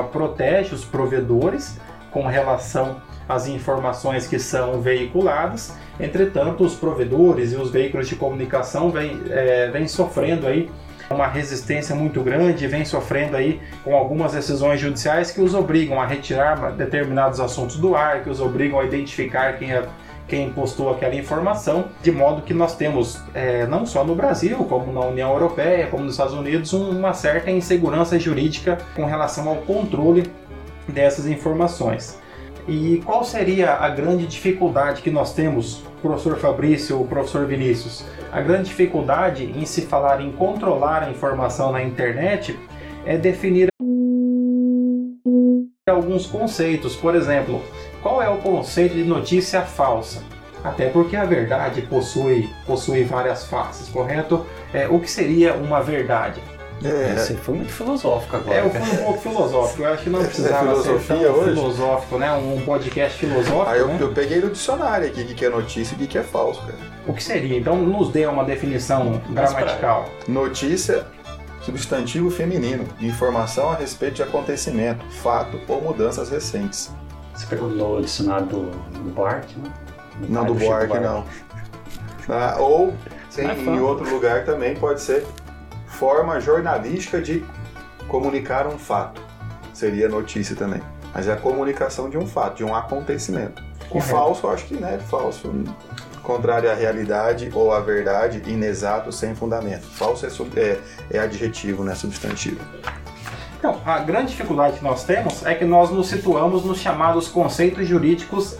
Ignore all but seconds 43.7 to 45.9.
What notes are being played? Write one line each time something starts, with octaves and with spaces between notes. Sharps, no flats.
B3
B3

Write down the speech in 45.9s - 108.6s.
alguns conceitos. Por exemplo, qual é o conceito de notícia falsa? Até porque a verdade possui, possui várias faces, correto? É, o que seria uma verdade? É, Você foi muito filosófico agora. É, eu fui um pouco filosófico. Eu acho que não precisava é ser tão hoje? filosófico, né? Um podcast filosófico. Aí eu, né? eu peguei no dicionário aqui o que é notícia e o que é falso, cara. O que seria? Então nos dê uma definição gramatical. Notícia, substantivo feminino, informação a respeito de acontecimento, fato ou mudanças recentes. Você pegou no dicionário do, do Buarque, né? Não, do Buarque, não. Ah, ou, sim, em outro lugar também pode ser forma jornalística de comunicar um fato. Seria notícia também. Mas é a comunicação de um fato, de um acontecimento. O falso, eu acho que, né, falso, contrário à realidade ou à verdade, inexato, sem fundamento. Falso é, é, é adjetivo, né, substantivo. Então, a grande dificuldade que nós temos é que nós nos situamos nos chamados conceitos jurídicos